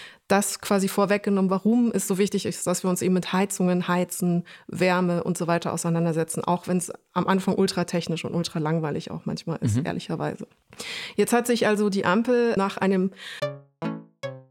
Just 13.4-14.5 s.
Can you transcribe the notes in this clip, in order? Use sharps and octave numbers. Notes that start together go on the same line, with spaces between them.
C#3 D5
E3 A3 C#4
C3 C#5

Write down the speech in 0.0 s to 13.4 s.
Das quasi vorweggenommen, warum es so wichtig ist, dass wir uns eben mit Heizungen, Heizen, Wärme und so weiter auseinandersetzen, auch wenn es am Anfang ultratechnisch und ultra langweilig auch manchmal ist, mhm. ehrlicherweise. Jetzt hat sich also die Ampel nach einem